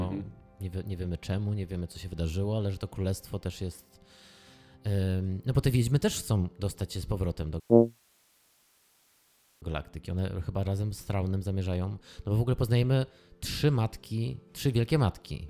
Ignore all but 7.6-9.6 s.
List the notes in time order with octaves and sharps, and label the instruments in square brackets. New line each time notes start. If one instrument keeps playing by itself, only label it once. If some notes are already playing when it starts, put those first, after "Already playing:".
[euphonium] A#2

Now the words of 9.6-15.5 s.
galaktyki. One chyba razem z Traunem zamierzają. No bo w ogóle poznajemy trzy matki, trzy wielkie matki.